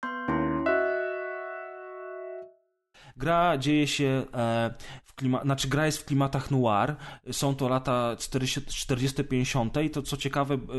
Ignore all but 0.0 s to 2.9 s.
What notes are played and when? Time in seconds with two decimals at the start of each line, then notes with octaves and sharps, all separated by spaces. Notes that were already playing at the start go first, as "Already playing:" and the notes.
0.03 B3 C6 G6
0.28 D#2 C#4 E4 C6
0.66 F#4 D#5 E5 F#6